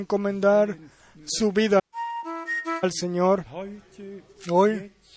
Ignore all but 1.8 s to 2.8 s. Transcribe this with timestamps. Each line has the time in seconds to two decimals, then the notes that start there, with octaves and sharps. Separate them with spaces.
1.94 A#5
2.24 E4
2.47 A#6
2.65 E4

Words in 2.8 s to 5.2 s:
al Señor hoy,